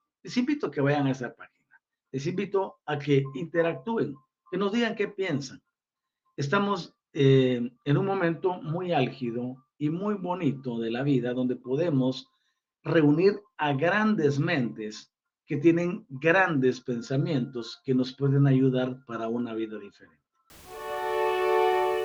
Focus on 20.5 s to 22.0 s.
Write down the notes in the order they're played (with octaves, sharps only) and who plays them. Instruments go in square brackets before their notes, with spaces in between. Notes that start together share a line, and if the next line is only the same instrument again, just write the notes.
[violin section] F#4 A4 D5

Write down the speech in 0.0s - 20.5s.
Les invito a que vayan a esa página. Les invito a que interactúen, que nos digan qué piensan. Estamos eh, en un momento muy álgido y muy bonito de la vida, donde podemos reunir a grandes mentes que tienen grandes pensamientos que nos pueden ayudar para una vida diferente.